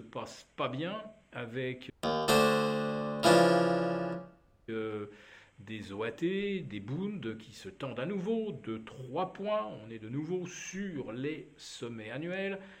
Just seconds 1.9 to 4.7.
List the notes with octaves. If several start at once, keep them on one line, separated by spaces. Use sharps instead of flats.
D#2
D2 D3 D4 C5 C6
C#3 E3 F3 D4